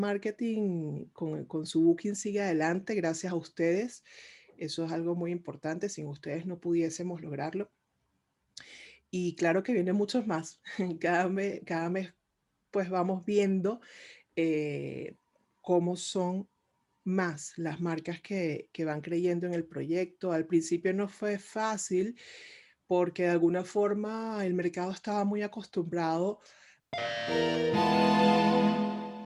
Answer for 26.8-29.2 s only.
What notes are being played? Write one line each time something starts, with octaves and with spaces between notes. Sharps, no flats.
D5 F5
E2 A#4
G#3 B3 F4 A5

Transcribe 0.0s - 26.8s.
marketing con, con, su Booking sigue adelante gracias a ustedes. Eso es algo muy importante. Sin ustedes no pudiésemos lograrlo. Y claro que vienen muchos más. Cada mes, cada mes pues vamos viendo eh, cómo son más las marcas que, que van creyendo en el proyecto. Al principio no fue fácil porque de alguna forma el mercado estaba muy acostumbrado a,